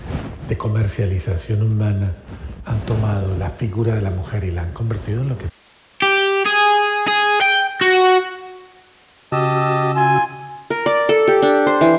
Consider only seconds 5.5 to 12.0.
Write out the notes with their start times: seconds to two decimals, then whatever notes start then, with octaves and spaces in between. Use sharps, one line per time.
6.02 G4
6.46 G#4
7.08 G#4
7.41 G5
7.81 F#4
9.32 C#3 F#4 G4 D#5 A5 E6
9.96 F4 G#5
10.70 A#4
10.86 D5
11.09 A4
11.28 G4
11.42 D4
11.67 C5
11.81 E3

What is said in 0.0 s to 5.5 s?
de comercialización humana han tomado la figura de la mujer y la han convertido en lo que no